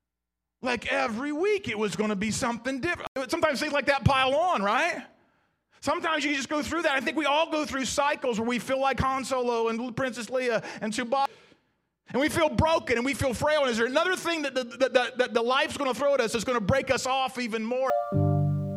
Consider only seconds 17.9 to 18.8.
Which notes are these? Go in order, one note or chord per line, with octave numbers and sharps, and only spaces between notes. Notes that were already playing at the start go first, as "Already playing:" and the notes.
Already playing: D5 F5
G2 D3 G3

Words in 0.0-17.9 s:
Like every week it was going to be something different. Sometimes things like that pile on, right? Sometimes you just go through that. I think we all go through cycles where we feel like Han Solo and Princess Leia and Chewbacca. And we feel broken and we feel frail. And is there another thing that the, the life's going to throw at us that's going to break us off even more?